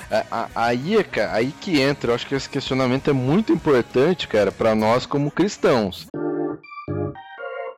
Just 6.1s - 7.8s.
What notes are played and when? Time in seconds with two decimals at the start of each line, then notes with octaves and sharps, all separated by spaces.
6.14 D#3 D4 F4 G4 A4
6.64 D6
6.88 G2 D3 D#4 F4 G#4 D5
7.15 G5 A#5
7.38 A#4 C5 C#5 F5